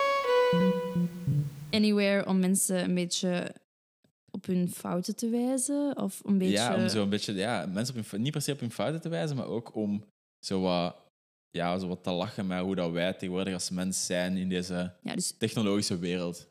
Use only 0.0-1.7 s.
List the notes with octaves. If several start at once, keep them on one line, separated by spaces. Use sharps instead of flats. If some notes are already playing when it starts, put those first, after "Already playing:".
Already playing: C#5
B4
F3
F#3
F3
C#3
D3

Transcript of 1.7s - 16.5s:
anywhere om mensen een beetje op hun fouten te wijzen. Of een beetje... Ja, om zo een beetje, ja, mensen op hun, niet per se op hun fouten te wijzen, maar ook om zo wat, ja, zo wat te lachen met hoe dat wij tegenwoordig als mens zijn in deze Ja, dus technologische wereld.